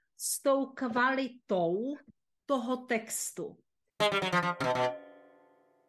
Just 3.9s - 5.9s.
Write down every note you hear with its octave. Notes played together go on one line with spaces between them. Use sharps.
G#3
G3
F#3
F3
F3
C3
B2
B2